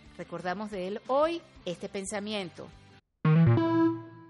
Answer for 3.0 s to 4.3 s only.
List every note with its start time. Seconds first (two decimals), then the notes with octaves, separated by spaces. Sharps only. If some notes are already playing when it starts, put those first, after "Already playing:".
3.25 D#3
3.35 E3
3.46 A#2
3.57 E4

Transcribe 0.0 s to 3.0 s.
Recordamos de él hoy este pensamiento.